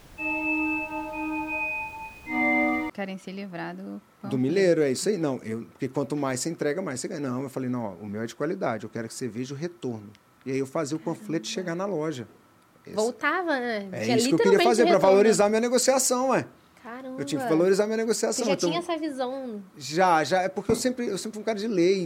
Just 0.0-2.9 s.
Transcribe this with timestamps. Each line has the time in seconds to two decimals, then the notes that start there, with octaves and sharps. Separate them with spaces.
0.18 D#4 A5 E7
1.13 D#7
2.26 B3 D#4 D5 A#5 C7